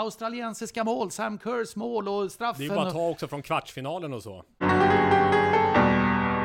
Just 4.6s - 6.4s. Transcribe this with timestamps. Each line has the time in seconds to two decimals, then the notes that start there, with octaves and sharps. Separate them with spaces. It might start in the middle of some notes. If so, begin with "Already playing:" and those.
Already playing: G1 F#2 D3 F#3
4.69 F#4
4.80 G4
4.90 G#4
5.11 G4
5.32 G#4
5.53 A4
5.74 E2 B2 G3